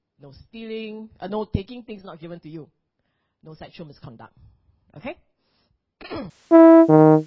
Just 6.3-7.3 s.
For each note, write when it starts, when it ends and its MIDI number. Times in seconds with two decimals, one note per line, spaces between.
6.52 6.82 64
6.89 7.15 51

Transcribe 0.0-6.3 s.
no stealing, uh, no taking things not given to you, no sexual misconduct. Okay?